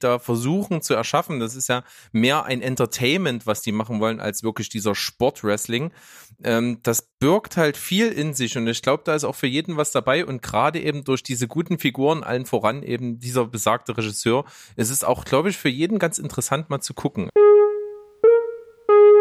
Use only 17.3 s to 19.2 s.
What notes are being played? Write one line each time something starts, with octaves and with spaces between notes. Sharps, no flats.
G#4
A4
A#4
G#4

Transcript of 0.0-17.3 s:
da versuchen zu erschaffen, das ist ja mehr ein Entertainment, was die machen wollen, als wirklich dieser Sport-Wrestling. Ähm, das birgt halt viel in sich und ich glaube, da ist auch für jeden was dabei und gerade eben durch diese guten Figuren, allen voran eben dieser besagte Regisseur, ist es auch, glaube ich, für jeden ganz interessant mal zu gucken.